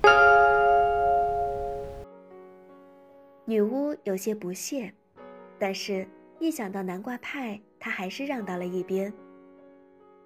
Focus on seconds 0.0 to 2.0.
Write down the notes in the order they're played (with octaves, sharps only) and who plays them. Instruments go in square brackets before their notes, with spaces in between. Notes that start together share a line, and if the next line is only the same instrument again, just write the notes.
[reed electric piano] G#4 F6 [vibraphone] C#5 F5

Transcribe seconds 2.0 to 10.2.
女巫有些不屑，但是一想到南瓜派，她还是让到了一边。